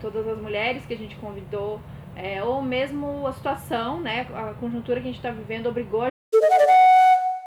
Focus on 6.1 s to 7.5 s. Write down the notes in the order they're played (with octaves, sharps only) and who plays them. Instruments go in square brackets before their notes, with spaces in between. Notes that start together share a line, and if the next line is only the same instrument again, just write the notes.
[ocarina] A4
D#5
F#5
D5
F#5